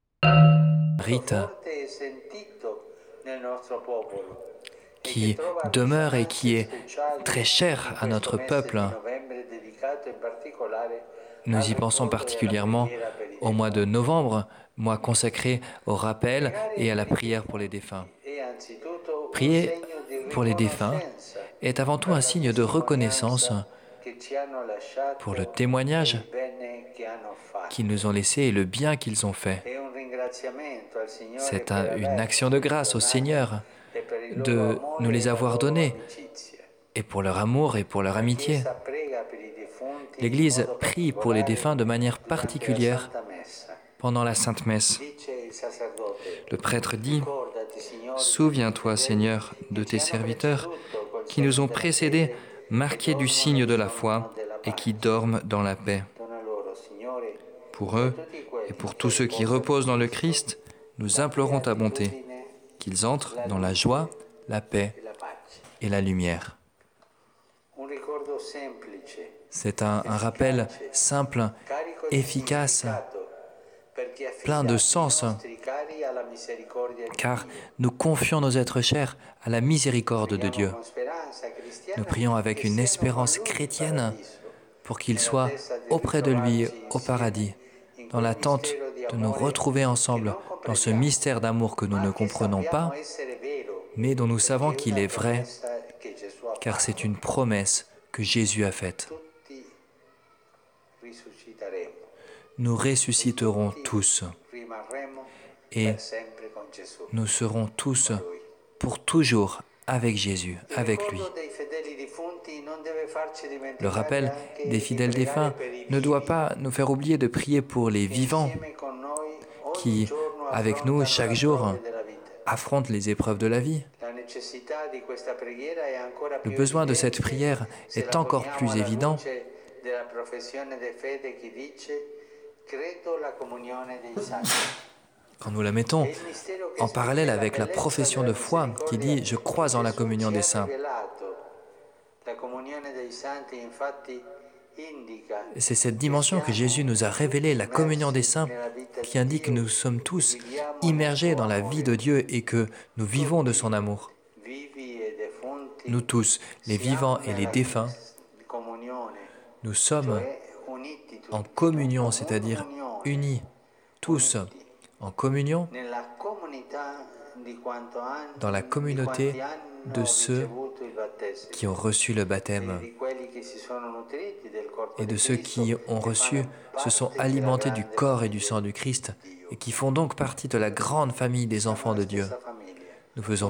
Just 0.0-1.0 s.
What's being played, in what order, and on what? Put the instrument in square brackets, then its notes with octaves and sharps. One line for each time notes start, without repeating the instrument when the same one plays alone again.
[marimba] D#3 F5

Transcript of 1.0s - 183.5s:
rite qui demeure et qui est très cher à notre peuple. Nous y pensons particulièrement au mois de novembre, mois consacré au rappel et à la prière pour les défunts. Prier pour les défunts est avant tout un signe de reconnaissance pour le témoignage qu'ils nous ont laissé et le bien qu'ils ont fait. C'est un- une action de grâce au Seigneur de nous les avoir donnés et pour leur amour et pour leur amitié. L'Église prie pour les défunts de manière particulière pendant la Sainte Messe. Le prêtre dit, Souviens-toi, Seigneur, de tes serviteurs qui nous ont précédés, marqués du signe de la foi et qui dorment dans la paix. Pour eux et pour tous ceux qui reposent dans le Christ, nous implorons ta bonté, qu'ils entrent dans la joie, la paix et la lumière. C'est un, rappel simple, efficace, plein de sens, car nous confions nos êtres chers à la miséricorde de Dieu. Nous prions avec une espérance chrétienne pour qu'ils soient auprès de lui au paradis, dans l'attente de nous retrouver ensemble dans ce mystère d'amour que nous ne comprenons pas, mais dont nous savons qu'il est vrai, car c'est une promesse que Jésus a faite. Nous ressusciterons tous et nous serons tous pour toujours avec Jésus, avec lui. Le rappel des fidèles défunts ne doit pas nous faire oublier de prier pour les vivants qui avec nous chaque jour, affronte les épreuves de la vie. Le besoin de cette prière est encore plus évident quand nous la mettons en parallèle avec la profession de foi qui dit⁇ Je crois en la communion des saints⁇ c'est cette dimension que Jésus nous a révélée, la communion des saints, qui indique que nous sommes tous immergés dans la vie de Dieu et que nous vivons de son amour. Nous tous, les vivants et les défunts, nous sommes en communion, c'est-à-dire unis, tous en communion dans la communauté de ceux qui ont reçu le baptême et de ceux qui ont reçu, se sont alimentés du corps et du sang du Christ et qui font donc partie de la grande famille des enfants de Dieu. Nous faisons